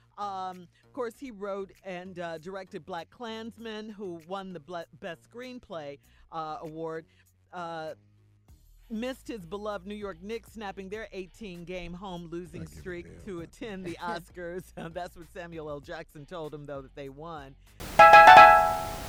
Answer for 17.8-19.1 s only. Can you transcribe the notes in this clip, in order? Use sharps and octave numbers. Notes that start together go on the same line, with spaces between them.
E5 G#5
E5 G#5
F#5 A5
E5 G#5